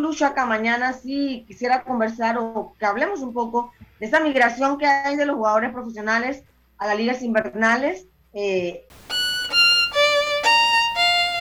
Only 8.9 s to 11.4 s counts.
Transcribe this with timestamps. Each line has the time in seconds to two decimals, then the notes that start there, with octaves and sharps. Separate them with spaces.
9.11 F#6
9.52 F6
9.94 D5
10.43 A#5
10.96 F5